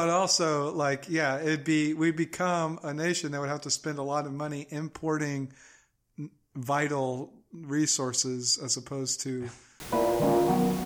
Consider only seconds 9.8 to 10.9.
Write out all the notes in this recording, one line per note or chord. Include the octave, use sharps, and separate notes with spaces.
A#2 A#3 E4 B4
A#2 D#3 G#3 C#4
D#3 F#3 B3 F#4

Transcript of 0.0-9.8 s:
But also, like, yeah, it'd be we become a nation that would have to spend a lot of money importing vital resources as opposed to